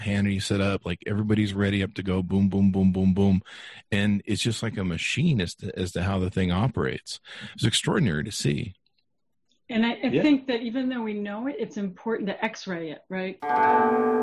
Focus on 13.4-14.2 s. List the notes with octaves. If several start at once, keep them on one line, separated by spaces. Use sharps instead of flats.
D3
B2
G2
A#2
B2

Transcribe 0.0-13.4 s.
Hannity set up like everybody's ready up to go boom boom boom boom boom and it's just like a machine as to as to how the thing operates it's extraordinary to see and I, I yeah. think that even though we know it, it's important to x-ray it, right?